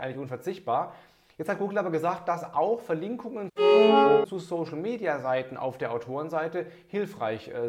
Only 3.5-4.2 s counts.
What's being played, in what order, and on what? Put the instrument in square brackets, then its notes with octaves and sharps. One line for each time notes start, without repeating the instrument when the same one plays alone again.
[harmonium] F#3 [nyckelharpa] G#4
[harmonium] A3
C#4
D3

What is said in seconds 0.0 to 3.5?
eigentlich unverzichtbar. Jetzt hat Google aber gesagt, dass auch Verlinkungen